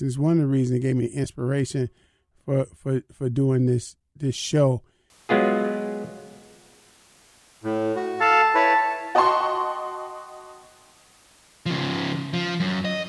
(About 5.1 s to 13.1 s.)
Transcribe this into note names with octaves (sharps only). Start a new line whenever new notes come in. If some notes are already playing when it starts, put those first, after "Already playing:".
F#3 G#3 B3 F4 G#4
A2
F#4
A4 F5 A5
E4 B4 C#5 A5
F#4 D#5 G5 A5 C6 C#6
C#3 F3
F3
F#2
D#5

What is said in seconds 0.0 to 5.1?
And it's one of the reasons it gave me inspiration for for for doing this this show